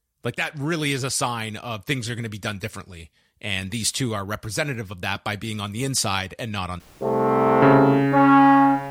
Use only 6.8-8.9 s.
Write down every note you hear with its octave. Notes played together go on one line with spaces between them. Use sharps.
C2 C3 A3
C#3
C#4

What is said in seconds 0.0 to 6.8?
like that really is a sign of things are going to be done differently and these two are representative of that by being on the inside and not on